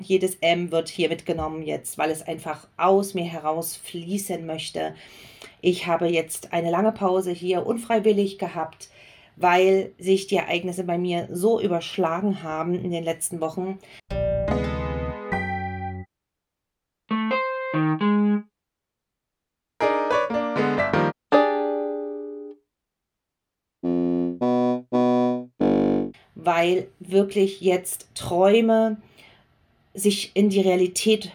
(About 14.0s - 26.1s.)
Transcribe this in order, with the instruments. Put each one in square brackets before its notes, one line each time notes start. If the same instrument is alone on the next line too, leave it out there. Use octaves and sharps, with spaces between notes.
[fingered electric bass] D1 A#1 [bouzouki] G3
[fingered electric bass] D2 C3 E3 [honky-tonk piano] G#3 B3
[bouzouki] A4
[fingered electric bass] F#2 F#3 [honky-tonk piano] G5 B6
[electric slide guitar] A3
C5
D#3
G#3
[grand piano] D4 D#4 G#4 A#4
B4 C#5 D5
A#3 D4
D3 G#3 B3
G1 D5 E5 B6
D#3 F3 G3 A#3
[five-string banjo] D4 G4 G#4 D5
[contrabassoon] F2
B2
B2
G1